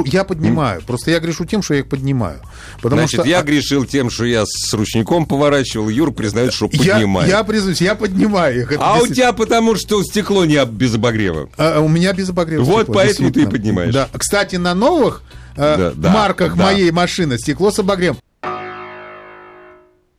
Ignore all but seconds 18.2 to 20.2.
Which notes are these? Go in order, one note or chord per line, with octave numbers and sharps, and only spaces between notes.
G#1 F#4 D6 D#6